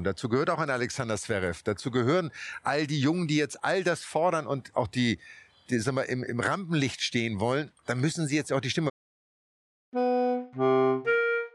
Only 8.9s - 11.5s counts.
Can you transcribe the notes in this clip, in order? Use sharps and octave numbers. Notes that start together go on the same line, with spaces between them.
B3
C3
A#4